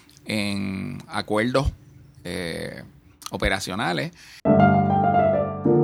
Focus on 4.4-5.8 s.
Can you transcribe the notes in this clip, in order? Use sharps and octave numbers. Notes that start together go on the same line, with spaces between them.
G2 D3 A3 E5
F5
F5
G5
F5
F5
E5
D5
D3 F3 A#3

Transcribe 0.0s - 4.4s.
en acuerdos eh, operacionales,